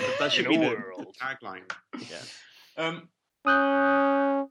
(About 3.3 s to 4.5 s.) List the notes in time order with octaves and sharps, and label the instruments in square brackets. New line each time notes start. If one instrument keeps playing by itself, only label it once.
[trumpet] C#4 [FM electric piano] D#6 F#6 G6